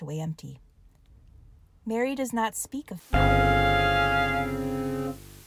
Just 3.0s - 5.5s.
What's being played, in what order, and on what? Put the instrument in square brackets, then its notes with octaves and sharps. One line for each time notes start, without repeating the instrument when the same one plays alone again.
[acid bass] G1 [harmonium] C#3 C4 [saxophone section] C#4 G#4 F5